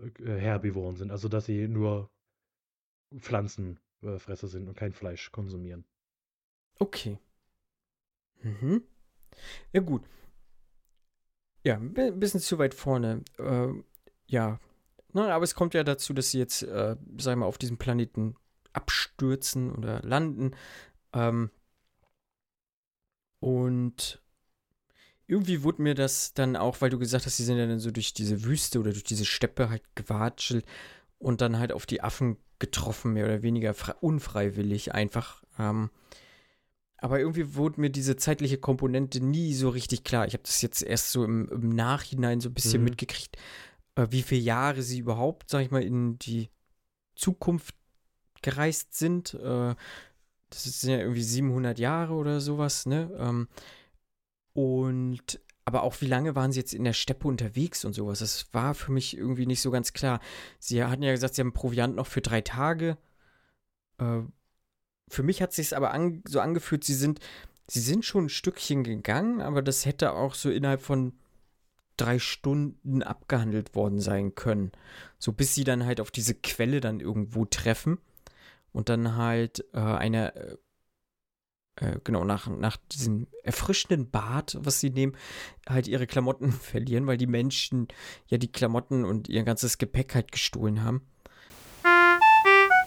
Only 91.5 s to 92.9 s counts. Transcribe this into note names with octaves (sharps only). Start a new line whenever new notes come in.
F4
A5
G4
F#5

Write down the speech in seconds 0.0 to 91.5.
Herbivoren sind. Also, dass sie nur Pflanzenfresser sind und kein Fleisch konsumieren. Okay. Mhm. Ja, gut. Ja, ein bisschen zu weit vorne. Äh, ja, na, aber es kommt ja dazu, dass sie jetzt, äh, sagen wir mal, auf diesem Planeten abstürzen oder landen. Ähm, und irgendwie wurde mir das dann auch, weil du gesagt hast, sie sind ja dann so durch diese Wüste oder durch diese Steppe halt gewatschelt und dann halt auf die Affen getroffen, mehr oder weniger unfreiwillig einfach. Ähm, aber irgendwie wurde mir diese zeitliche Komponente nie so richtig klar. Ich habe das jetzt erst so im, im Nachhinein so ein bisschen mhm. mitgekriegt, äh, wie viele Jahre sie überhaupt, sag ich mal, in die Zukunft gereist sind. Äh, das sind ja irgendwie 700 Jahre oder sowas, ne? Ähm, und aber auch wie lange waren sie jetzt in der Steppe unterwegs und sowas? Das war für mich irgendwie nicht so ganz klar. Sie hatten ja gesagt, sie haben Proviant noch für drei Tage. Äh, für mich hat es sich aber an, so angefühlt, sie sind, sie sind schon ein Stückchen gegangen, aber das hätte auch so innerhalb von drei Stunden abgehandelt worden sein können. So bis sie dann halt auf diese Quelle dann irgendwo treffen und dann halt äh, eine, äh, genau, nach, nach diesem erfrischenden Bad, was sie nehmen, halt ihre Klamotten verlieren, weil die Menschen ja die Klamotten und ihr ganzes Gepäck halt gestohlen haben.